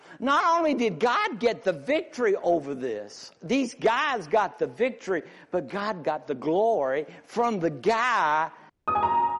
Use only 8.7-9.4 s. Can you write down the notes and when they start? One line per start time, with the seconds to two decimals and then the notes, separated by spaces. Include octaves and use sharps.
8.88 D#6
8.95 G#5
9.03 A#5